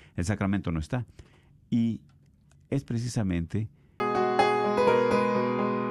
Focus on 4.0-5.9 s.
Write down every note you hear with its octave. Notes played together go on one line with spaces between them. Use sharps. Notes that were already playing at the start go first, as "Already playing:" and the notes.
Already playing: B2 G#3 F#4 G#4
G#3 F#4
B2 G#4
G#3
B4
B2 A#4
G#3 B4
B2
G#3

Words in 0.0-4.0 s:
El sacramento no está. Y es precisamente